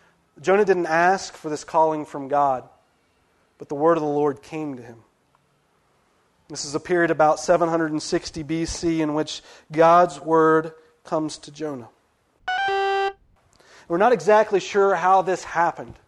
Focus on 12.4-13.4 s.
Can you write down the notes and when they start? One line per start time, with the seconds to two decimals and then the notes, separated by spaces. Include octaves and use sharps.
12.48 F#5
12.58 G5
12.68 G4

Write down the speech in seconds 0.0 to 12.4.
Jonah didn't ask for this calling from God, but the word of the Lord came to him. This is a period about 760 BC in which God's word comes to Jonah.